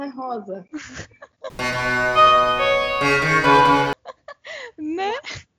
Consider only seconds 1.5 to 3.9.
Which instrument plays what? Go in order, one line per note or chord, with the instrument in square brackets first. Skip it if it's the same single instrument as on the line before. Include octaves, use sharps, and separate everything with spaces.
[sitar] B2
B2
[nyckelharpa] D#5
C#5
[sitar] C#3
D#3
[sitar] C#3 [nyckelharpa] B4
[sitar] C#3